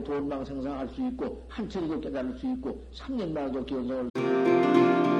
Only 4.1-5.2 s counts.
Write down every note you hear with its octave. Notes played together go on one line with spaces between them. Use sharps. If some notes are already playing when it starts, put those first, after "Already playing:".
C3 F3 A#3
C3 F3 A#3
D4
C3 F3 A#3 F4
C3 F3 A#3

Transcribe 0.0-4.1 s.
돈망 생성할 수 있고 한철에도 깨달을 수 있고 3년만에도 견성할